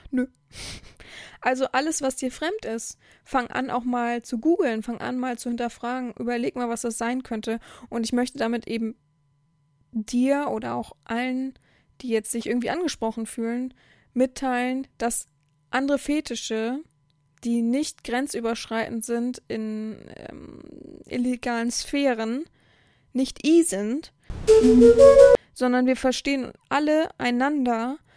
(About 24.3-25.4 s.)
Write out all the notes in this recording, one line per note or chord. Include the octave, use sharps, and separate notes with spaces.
A4
B3
A#4
C#5
B4